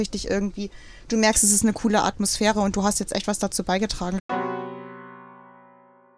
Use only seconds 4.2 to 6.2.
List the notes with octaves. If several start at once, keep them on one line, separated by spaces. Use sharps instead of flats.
C3 F#3 B3 F#4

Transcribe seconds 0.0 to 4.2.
richtig irgendwie, du merkst, es ist eine coole Atmosphäre und du hast jetzt echt was dazu beigetragen,